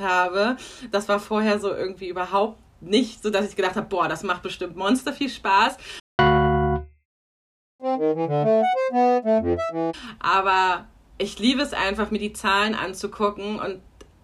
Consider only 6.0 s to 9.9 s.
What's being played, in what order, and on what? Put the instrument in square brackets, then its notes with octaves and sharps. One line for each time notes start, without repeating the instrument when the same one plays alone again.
[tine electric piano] D2 F#4 F5 B5 F#6
[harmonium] C4
D#3
E3
D3
A3
F#5
C5
B3
A3
F2
E5
E3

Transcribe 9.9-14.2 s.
Aber ich liebe es einfach, mir die Zahlen anzugucken und